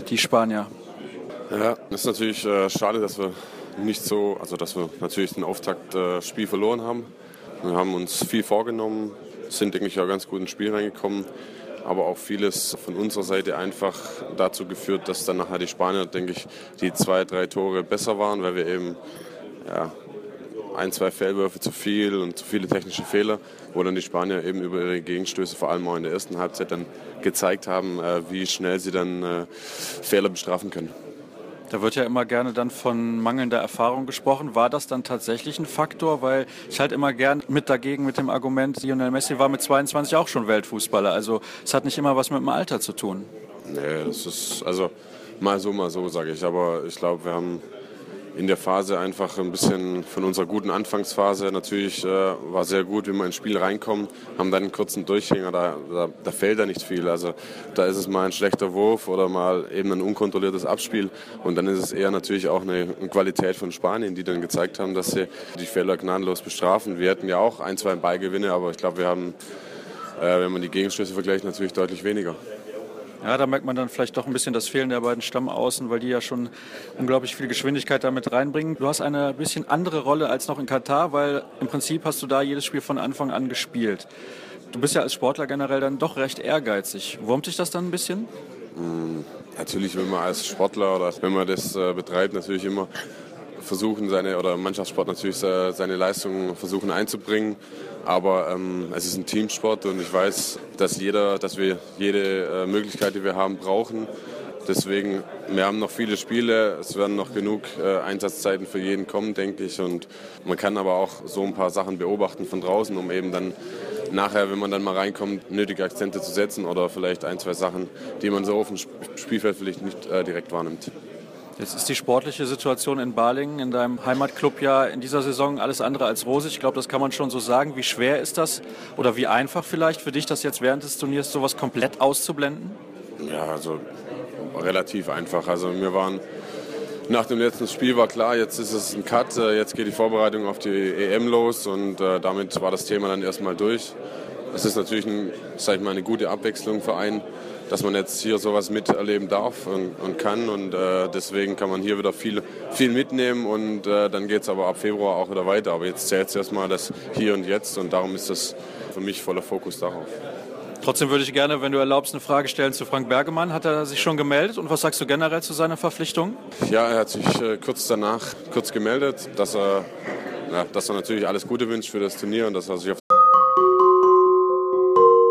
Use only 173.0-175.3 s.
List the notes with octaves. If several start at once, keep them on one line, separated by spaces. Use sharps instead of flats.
C5 D#6
C5 C#6
F#4 C#6
F#4 C6
F#4 C6
F#4
C5
F#4
A#4 C6